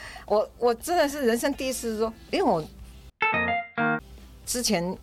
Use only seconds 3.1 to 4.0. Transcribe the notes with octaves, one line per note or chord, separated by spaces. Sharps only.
A4
F2 D#3 A#3 D#5
F5
D#3 A#3